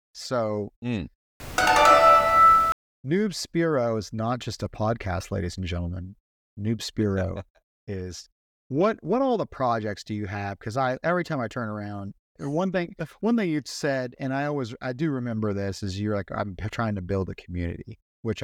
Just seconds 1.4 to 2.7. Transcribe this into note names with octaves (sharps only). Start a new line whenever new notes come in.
F#5
A5
D5
E5